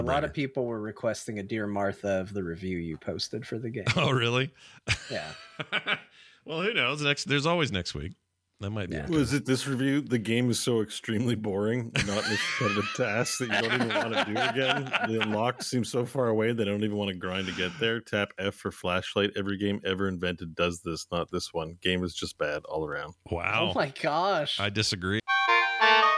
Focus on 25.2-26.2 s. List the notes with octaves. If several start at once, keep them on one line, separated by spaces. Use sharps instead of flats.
G5 C#6
F4 A#4
G5
A3 A#3 A5
D#5 C#6